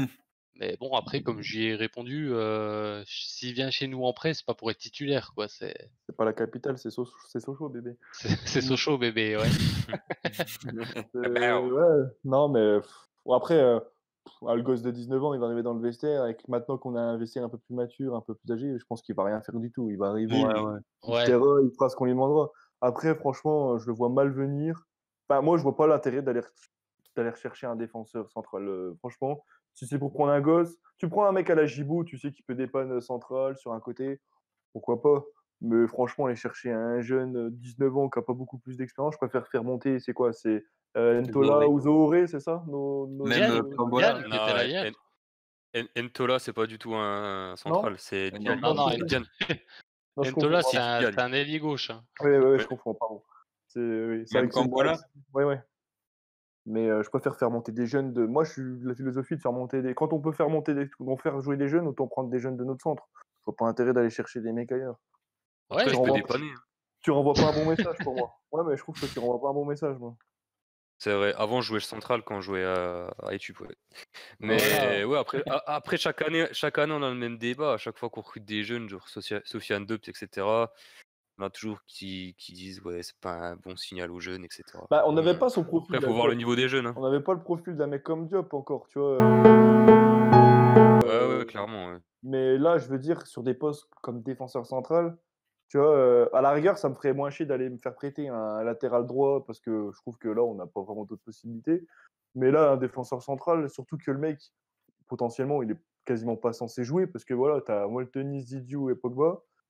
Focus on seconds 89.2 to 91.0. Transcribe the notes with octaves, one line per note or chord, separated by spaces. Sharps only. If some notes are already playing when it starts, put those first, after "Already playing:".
Already playing: B2 A3
A3
A3
B2 G#5
A3